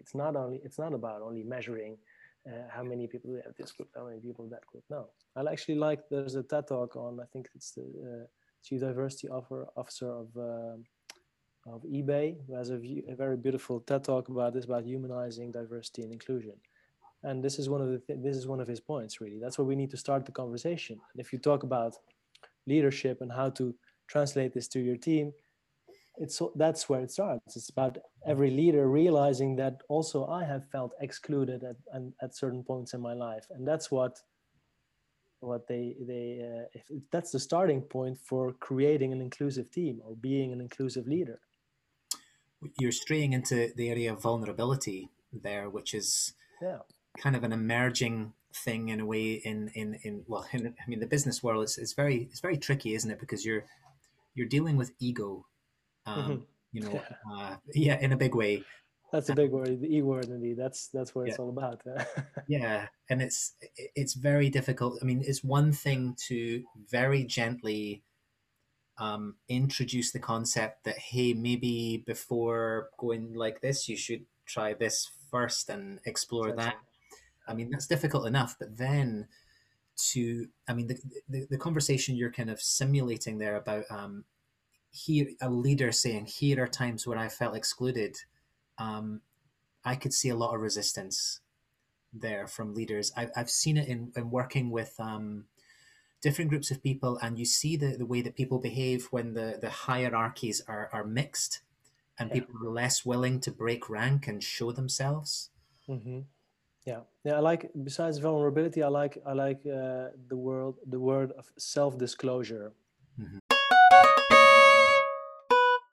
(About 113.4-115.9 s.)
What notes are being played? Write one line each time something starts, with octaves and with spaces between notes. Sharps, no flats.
C#5
F#5
C#5 F#5
D#5
C#5
C#5 D#5
B4